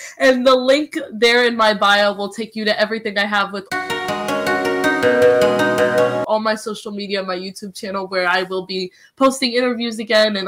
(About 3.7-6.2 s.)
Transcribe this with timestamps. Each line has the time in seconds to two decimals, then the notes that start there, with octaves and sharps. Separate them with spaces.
3.71 F#4
3.90 A#4
4.08 G#3
4.28 C#4
4.46 F#4
4.65 A#4
4.84 D#4
5.03 B2
5.22 B2
5.41 G#3
5.59 D#4
5.78 B2
5.98 C#4